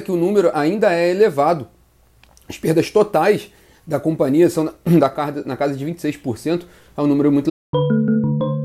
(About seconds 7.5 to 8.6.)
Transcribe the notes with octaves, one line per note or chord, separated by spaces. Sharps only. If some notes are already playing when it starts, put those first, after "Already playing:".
D3 B4
A3
A3
D3
D3 C5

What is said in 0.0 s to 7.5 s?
que o número ainda é elevado. As perdas totais da companhia são na, na casa de 26%, é um número muito